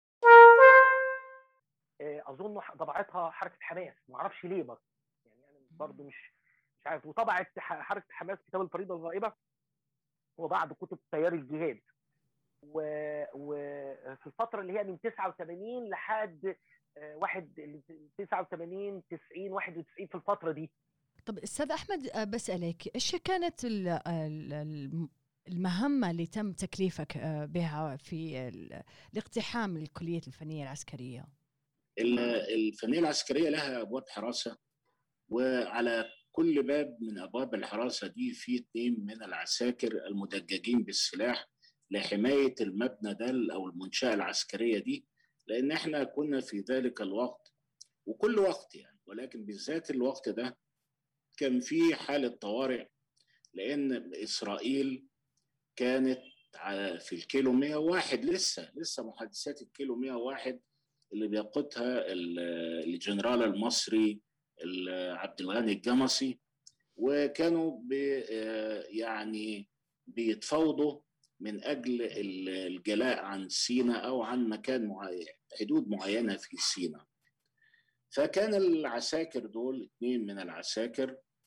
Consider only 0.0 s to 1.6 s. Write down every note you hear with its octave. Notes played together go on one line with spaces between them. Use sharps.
A#4
C5